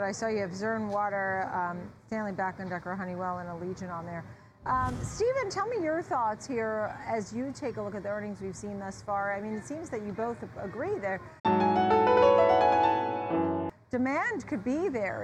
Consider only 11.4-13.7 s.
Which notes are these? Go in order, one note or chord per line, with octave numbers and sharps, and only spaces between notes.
G#2 F#3 A5
G#5
F#5
A4
B4
B4
C#5
E5
F#5
G#5
G#5
A5
F#2 E3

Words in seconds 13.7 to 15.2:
Demand could be there.